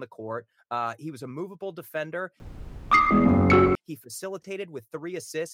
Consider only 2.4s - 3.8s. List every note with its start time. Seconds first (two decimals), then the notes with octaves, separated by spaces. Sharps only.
2.91 D6 D#6 C7
3.10 E2 G#3
3.25 F#1
3.50 F#4 E6 C#7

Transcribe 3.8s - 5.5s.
He facilitated with three assists.